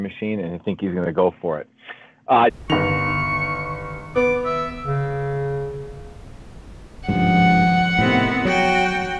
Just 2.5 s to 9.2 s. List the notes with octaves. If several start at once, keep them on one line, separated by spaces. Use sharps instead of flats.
G1 D#3 C#6 F7
B3 D6
E5
C#3
G#1 C#2 G2 F3 F#5
A2 C3 D#3 B3 C4
F#3 F#4 G5